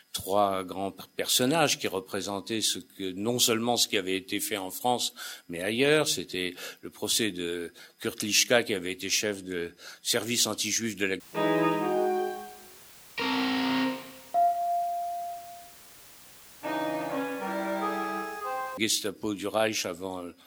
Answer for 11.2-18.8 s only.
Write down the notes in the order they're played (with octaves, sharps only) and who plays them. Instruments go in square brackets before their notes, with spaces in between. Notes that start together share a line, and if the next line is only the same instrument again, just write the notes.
[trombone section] E3 F#3 G#3 [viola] D#4 E4
[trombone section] G#3 F#4 [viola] G5
[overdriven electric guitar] C4 A#4
[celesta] F5
[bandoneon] C#3 E3 D4 [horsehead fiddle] D#4
[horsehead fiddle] C#4 B4 [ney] D5
[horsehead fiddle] G3 E4 [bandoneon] A#4
[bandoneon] G#4 [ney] A4
[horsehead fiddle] C5 [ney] G5